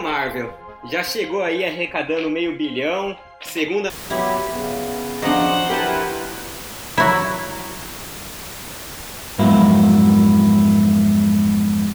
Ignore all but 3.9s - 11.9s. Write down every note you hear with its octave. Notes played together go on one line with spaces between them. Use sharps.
F#3 B3 E4 G4
C#3 B3
F3 F#3 D4 C5 D#5 F#5
E4 G4 A#4 B4 G5 A5
F#3 E4
F2 G#2 F#3 A#3 B3 E4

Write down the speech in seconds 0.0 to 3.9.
Marvel já chegou aí arrecadando meio bilhão, segunda